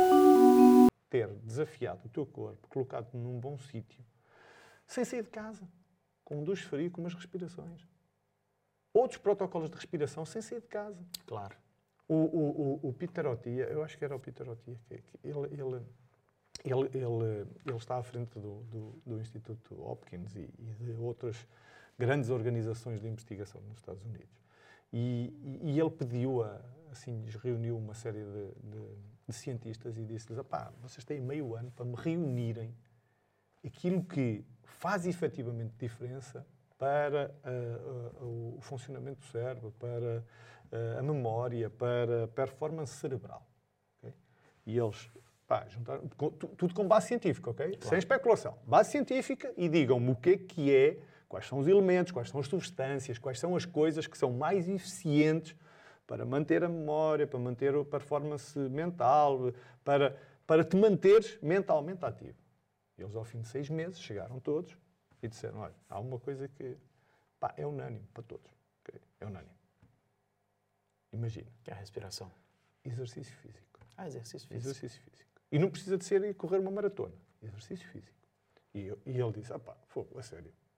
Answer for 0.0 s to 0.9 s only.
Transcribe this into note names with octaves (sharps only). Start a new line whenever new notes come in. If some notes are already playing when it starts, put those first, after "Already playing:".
Already playing: F#4 F#5
D4
B3
B3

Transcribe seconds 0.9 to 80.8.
ter desafiado o teu corpo, colocado num bom sítio, sem sair de casa, um duche frio, com umas respirações. Outros protocolos de respiração sem sair de casa. Claro. O, o, o, o Peter Otia, eu acho que era o Peter Otia, que, que ele, ele, ele, ele, ele está à frente do, do, do Instituto Hopkins e, e de outras grandes organizações de investigação nos Estados Unidos. E, e- e ele pediu, a, assim, reuniu uma série de, de- de cientistas e disse-lhes, "Epá, vocês têm meio ano para me reunirem aquilo que faz efetivamente diferença para ah, ah, o funcionamento do cérebro, para ah, a memória, para a performance cerebral. ok? E eles pá, juntaram, tudo com base científica, ok? Sem especulação. Base científica e digam-me o que é que é Quais são os elementos, quais são as substâncias, quais são as coisas que são mais eficientes para manter a memória, para manter a performance mental, para, para te manteres mentalmente ativo. Eles, ao fim de seis meses, chegaram todos e disseram: Olha, há uma coisa que pá, é unânime para todos. ok? É unânime. Imagina, Que é a respiração. exercício físico. Ah, exercício físico. Exercício físico. E não precisa de ser correr uma maratona. Exercício físico. E, eu- e ele disse: ah pá, fogo, a sério.